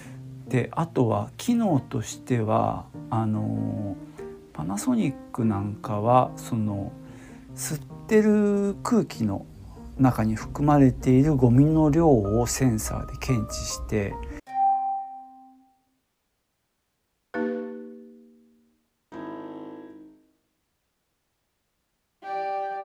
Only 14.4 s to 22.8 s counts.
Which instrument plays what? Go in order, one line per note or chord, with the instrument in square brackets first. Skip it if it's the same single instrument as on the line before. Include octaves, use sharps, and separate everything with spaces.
[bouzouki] C4 G5
[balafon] A#3 D#4 G4 B4
[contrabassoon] G#1 [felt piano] D#4 E4
[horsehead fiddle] G4 D5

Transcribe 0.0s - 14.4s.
であとは機能としてはあのパナソニックなんかはその吸ってる空気の中に含まれているゴミの量をセンサーで検知して